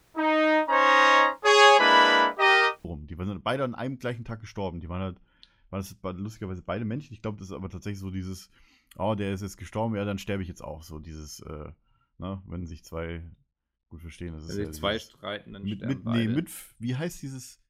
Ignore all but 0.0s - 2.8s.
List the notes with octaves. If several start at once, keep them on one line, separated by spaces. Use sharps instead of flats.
D#4
C#4 D#4 C5 C#5 D#5 A#5
G#4 C#5
G#3 A#3 D4 E4 B4 B5
G4 A#4 D#5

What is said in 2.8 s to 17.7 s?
rum. Die waren beide an einem gleichen Tag gestorben. Die waren halt, waren das lustigerweise beide Männchen. Ich glaube, das ist aber tatsächlich so dieses, oh, der ist jetzt gestorben, ja, dann sterbe ich jetzt auch. So dieses, äh, ne, wenn sich zwei gut verstehen. Das ist Wenn ja zwei dieses- streiten, dann mit, mit, nee, mit, wie heißt dieses,